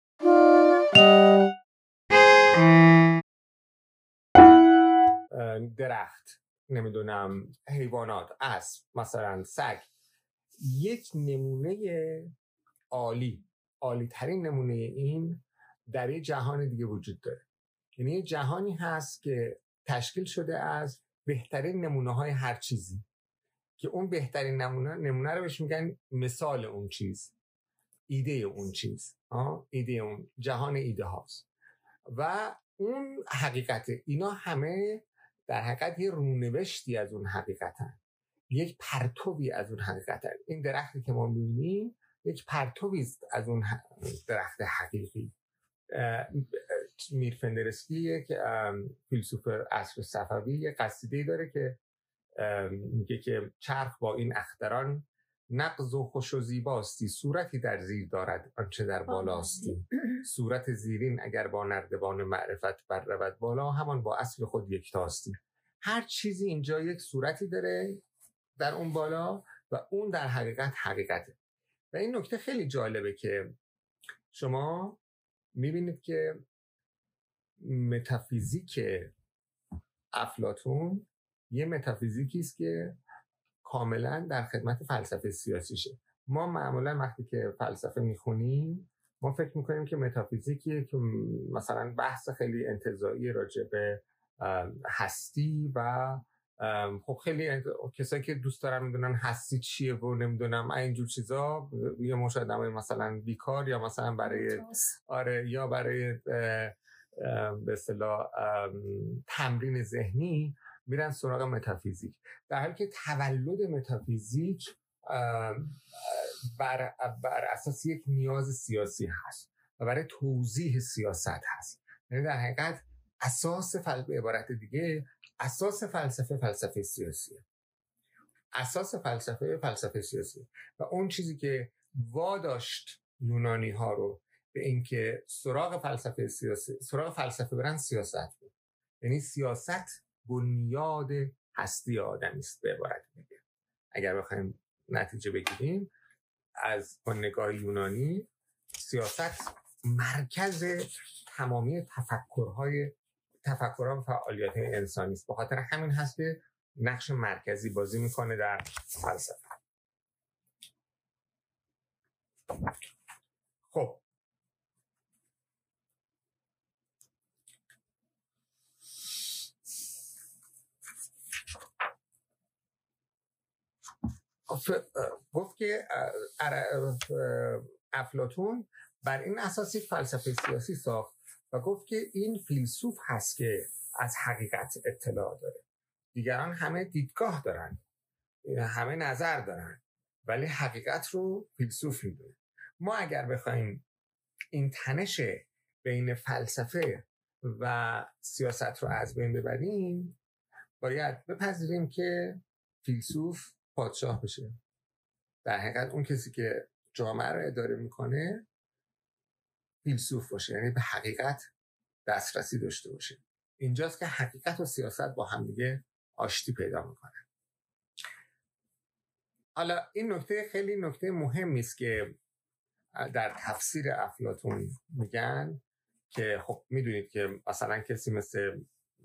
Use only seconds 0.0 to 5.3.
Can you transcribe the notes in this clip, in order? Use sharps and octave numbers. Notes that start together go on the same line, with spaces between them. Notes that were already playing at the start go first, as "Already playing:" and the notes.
D#4 F4 D5
G3 D#5 F#5 F7
G#4 C5
E3
E4 F#5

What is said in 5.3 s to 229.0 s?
درخت نمی‌دونم حیوانات اسب مثلا سگ. یک نمونه عالی عالی ترین نمونه این در یه جهان دیگه وجود داره. یعنی یه جهانی هست که تشکیل شده از بهترین نمونه های هر چیزی که اون بهترین نمونه نمونه رو بهش میگن مثال اون چیز ایده اون چیز ایده اون جهان ایده هاست. و اون حقیقت اینا همه در حقیقت یه رونوشتی از اون حقیقتن. یک پرتوی از اون حقیقتن این درختی که ما می‌بینیم یک پرتوی از اون درخت حقیقی. میر فندرسکی یک فیلسوف عصر صفوی یه قصیده داره که میگه که چرخ با این اختران نقض و خوش و زیباستی صورتی در زیر دارد آنچه در بالاستی. صورت زیرین اگر با نردبان معرفت بر رود بالا همان با اصل خود یکتاستی. هر چیزی اینجا یک صورتی داره در اون بالا و اون در حقیقت حقیقته. و این نکته خیلی جالبه که شما می‌بینید که متافیزیک افلاتون یه متافیزیکی است که کاملا در خدمت فلسفه سیاسیشه. ما معمولا وقتی که فلسفه می‌خونیم ما فکر می‌کنیم که متافیزیکیه که مثلا بحث خیلی انتظایی راجع به هستی و خب خیلی کسایی که دوست دارن می‌دونن هستی چیه و نمی‌دونم اینجور چیزا. یه مشاهده مثلا بیکار یا مثلا برای آره یا برای به اصطلاح تمرین ذهنی میرن سراغ متافیزیک. در حالی که تولد متافیزیک بر, بر اساس یک نیاز سیاسی هست و برای توضیح سیاست هست. یعنی در حقیقت اساس فل... به عبارت دیگه اساس فلسفه فلسفه سیاسیه. اساس فلسفه فلسفه سیاسی و اون چیزی که واداشت یونانی ها رو به اینکه سراغ فلسفه سیاسی سراغ فلسفه برن سیاست بود. یعنی سیاست بنیاد هستی آدمی است به عبارت دیگه اگر بخوایم نتیجه بگیریم از با نگاه یونانی سیاست مرکز تمامی تفکرهای تفکرها و فعالیت انسانی است. به خاطر همین هست که نقش مرکزی بازی می‌کنه در فلسفه. خب. گفت که افلاتون بر این اساسی فلسفه سیاسی ساخت. و گفت که این فیلسوف هست که از حقیقت اطلاع داره. دیگران همه دیدگاه دارن. همه نظر دارن. ولی حقیقت رو فیلسوف می‌دونه. ما اگر بخوایم این تنش بین فلسفه و سیاست رو از بین ببریم باید بپذیریم که فیلسوف پادشاه بشه. در حقیقت اون کسی که جامعه رو اداره می‌کنه فیلسوف باشه یعنی به حقیقت دسترسی داشته باشه. اینجاست که حقیقت و سیاست با همدیگه آشتی پیدا می‌کنه. حالا این نکته خیلی نکته مهمی است که در تفسیر افلاتون میگن که خب می‌دونید که مثلا کسی مثل